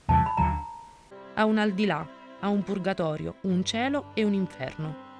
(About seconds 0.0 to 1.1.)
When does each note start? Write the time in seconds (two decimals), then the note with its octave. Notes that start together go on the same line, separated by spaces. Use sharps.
0.08 E2 C3 E3 G3 A5
0.26 B5
0.37 D2 D3 F#3 A#5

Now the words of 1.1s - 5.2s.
a un al di là, a un purgatorio, un cielo e un inferno,